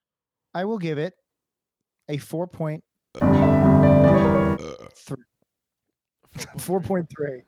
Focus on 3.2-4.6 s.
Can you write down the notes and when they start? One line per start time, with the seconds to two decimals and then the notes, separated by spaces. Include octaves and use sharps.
3.21 G1 F2 D3 G3 D5
3.42 E5
3.62 G1 F2 D3 G3 E5
3.83 D5
4.04 E2 E3 G3 D5
4.14 C#5
4.24 A#4
4.35 C#5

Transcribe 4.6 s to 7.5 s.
three. Four point three.